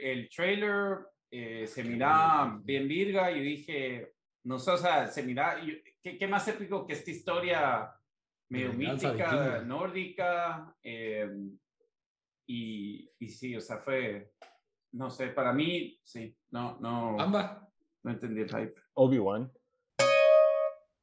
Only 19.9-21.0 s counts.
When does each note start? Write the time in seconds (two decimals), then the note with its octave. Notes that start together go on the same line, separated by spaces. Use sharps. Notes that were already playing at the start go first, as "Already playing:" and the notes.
19.99 C#5 D#5